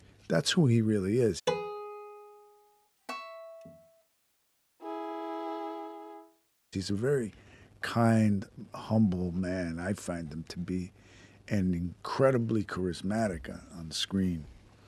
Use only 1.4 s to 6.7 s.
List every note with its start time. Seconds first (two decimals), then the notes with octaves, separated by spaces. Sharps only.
1.47 G#4 B4
3.09 E5 C#6
4.82 E4 G#4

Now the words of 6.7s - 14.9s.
He's a very kind humble man. I find him to be and incredibly charismatic on, on screen.